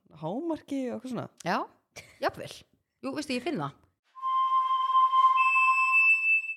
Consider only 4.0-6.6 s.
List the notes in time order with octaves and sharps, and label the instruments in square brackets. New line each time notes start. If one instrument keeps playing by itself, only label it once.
[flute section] C6
[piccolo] E7